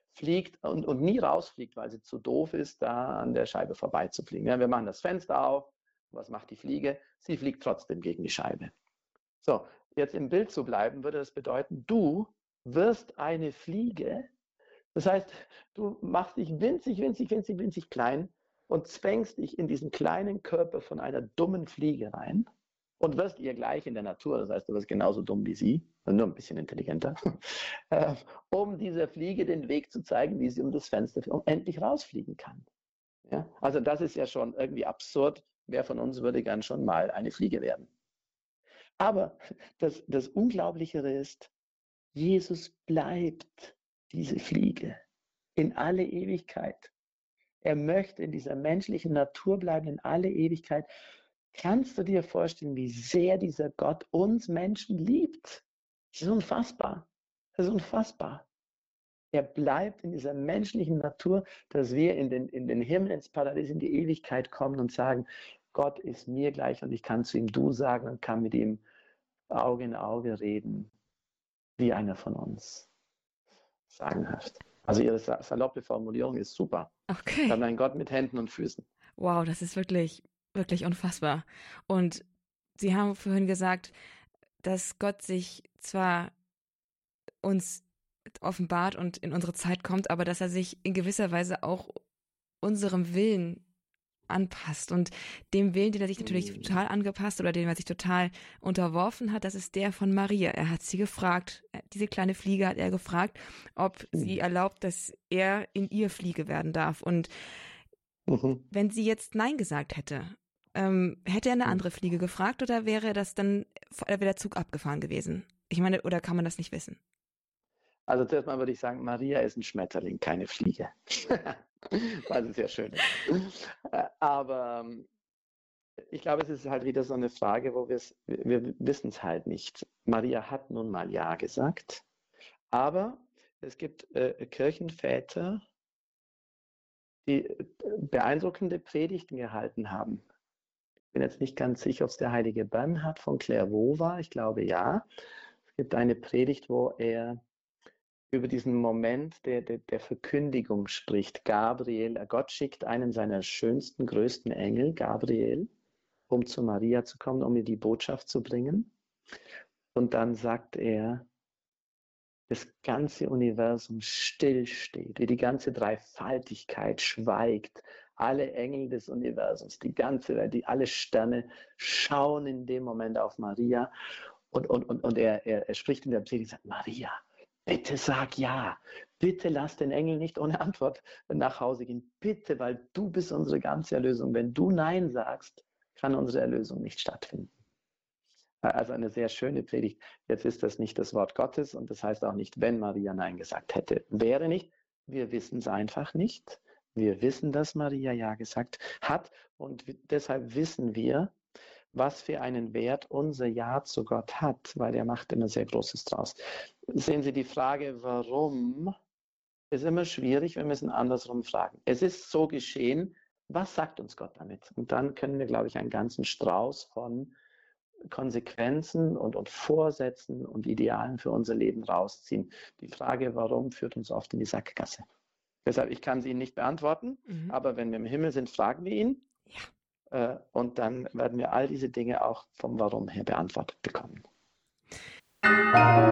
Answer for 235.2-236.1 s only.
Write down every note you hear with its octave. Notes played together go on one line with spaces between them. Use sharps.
D#6 F#6 A6 A#6 C7 E7
A#2 F5 A#5 D#7
E4 C#5